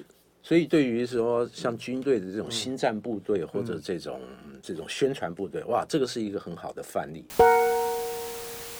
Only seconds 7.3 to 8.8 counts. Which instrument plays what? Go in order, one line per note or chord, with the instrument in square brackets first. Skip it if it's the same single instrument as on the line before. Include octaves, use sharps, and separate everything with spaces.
[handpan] A#4 F#5